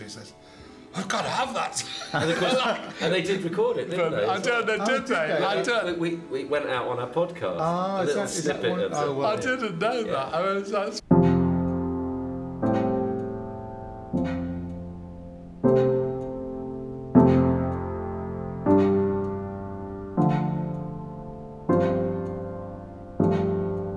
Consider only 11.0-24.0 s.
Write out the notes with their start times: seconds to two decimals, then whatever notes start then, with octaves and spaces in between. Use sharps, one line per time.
11.11 F2 C3 F3
12.62 A2 G3 C4 G4
14.13 F2 F3 C4
15.64 C3 A3 C4 G4 C5
17.15 F2 C3 A3 C4
18.66 G2 G3 D4
20.17 D3 F3 A3
21.69 G2 F3 C4 F4 C5
23.20 G2 F3 A3